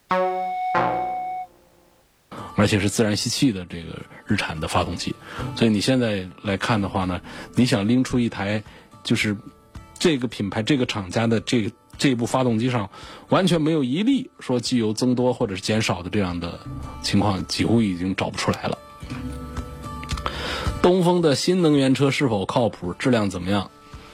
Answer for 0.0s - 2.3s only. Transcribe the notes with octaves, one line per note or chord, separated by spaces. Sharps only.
F#3 F#5
B1 F3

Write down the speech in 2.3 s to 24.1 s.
而且是自然吸气的这个日产的发动机。所以你现在来看的话呢，你想拎出一台就是。这个品牌、这个厂家的这这部发动机上，完全没有一例说机油增多或者是减少的这样的情况，几乎已经找不出来了。东风的新能源车是否靠谱、质量怎么样？